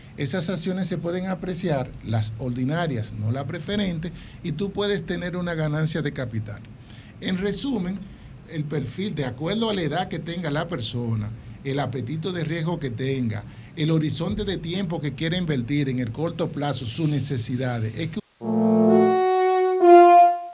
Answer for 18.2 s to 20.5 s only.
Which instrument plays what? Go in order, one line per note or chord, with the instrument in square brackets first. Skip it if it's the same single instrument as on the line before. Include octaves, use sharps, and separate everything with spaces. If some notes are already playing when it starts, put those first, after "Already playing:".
[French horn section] A#2 F3 A3
F#4
F4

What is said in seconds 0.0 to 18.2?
esas acciones se pueden apreciar, las ordinarias, no las preferentes, y tú puedes tener una ganancia de capital. En resumen, el perfil, de acuerdo a la edad que tenga la persona, el apetito de riesgo que tenga, el horizonte de tiempo que quiera invertir en el corto plazo, sus necesidades, es que